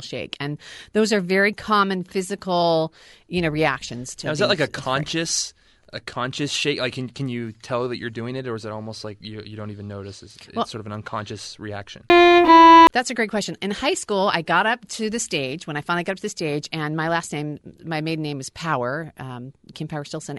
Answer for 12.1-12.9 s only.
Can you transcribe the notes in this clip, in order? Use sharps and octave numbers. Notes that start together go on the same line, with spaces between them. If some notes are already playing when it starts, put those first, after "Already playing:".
Already playing: F4
E4